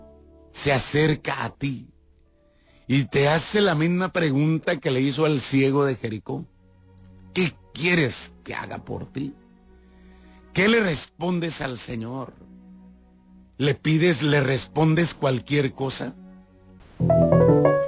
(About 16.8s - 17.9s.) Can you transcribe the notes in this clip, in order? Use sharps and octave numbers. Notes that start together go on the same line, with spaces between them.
E1
E5
E2
D5
E1 C#5
B4
D3 A4
B4
C#5